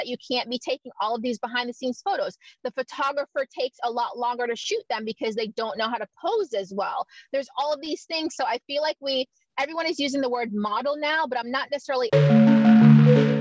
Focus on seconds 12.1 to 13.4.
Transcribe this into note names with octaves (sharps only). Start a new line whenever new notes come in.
D3 A4 C#5
A3
C#4
A3
D3
D3
B4
C#4 A4 C#5